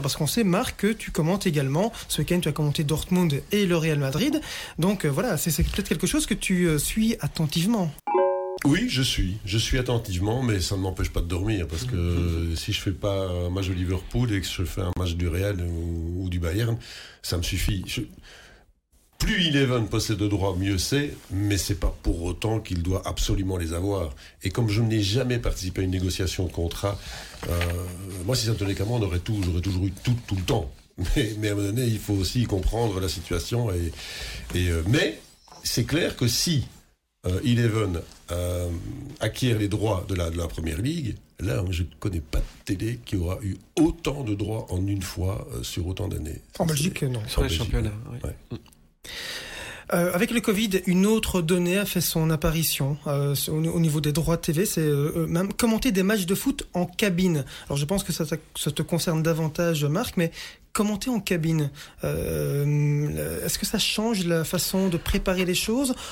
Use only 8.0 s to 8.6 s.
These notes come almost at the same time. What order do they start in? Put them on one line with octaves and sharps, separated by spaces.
G#5 A#5 F#4 C#5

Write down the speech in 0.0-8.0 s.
Parce qu'on sait Marc que tu commentes également. Ce week-end tu as commenté Dortmund et le Real Madrid. Donc euh, voilà, c'est peut-être quelque chose que tu euh, suis attentivement.